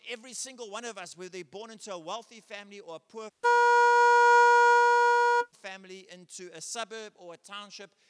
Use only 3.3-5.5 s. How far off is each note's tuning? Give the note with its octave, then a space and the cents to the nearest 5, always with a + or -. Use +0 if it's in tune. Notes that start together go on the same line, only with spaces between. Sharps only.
A#4 +45